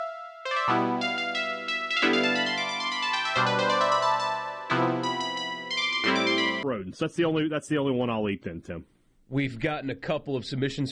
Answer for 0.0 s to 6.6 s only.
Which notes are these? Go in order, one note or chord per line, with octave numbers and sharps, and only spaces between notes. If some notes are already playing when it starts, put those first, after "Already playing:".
Already playing: E5 F5
C5
D5
E5
B2 G3 B3 E4
F5
F5
E5
E5
E5
F5
D3 G3 B3 E4 E5
F5
A5
B5
C6
D6
D6
C6
B5
A5
G5
E5
B2 G3 D4 C5
B4
C5
D5
E5
B5
A5
A5
C3 F3 B3 E4
B5
B5
B5
C6
D6
C6
C6
A2 G3 C4 E4 C6
D6
C6
B5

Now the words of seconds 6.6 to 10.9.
rodents. That's the only. That's the only one I'll eat. Then Tim. We've gotten a couple of submissions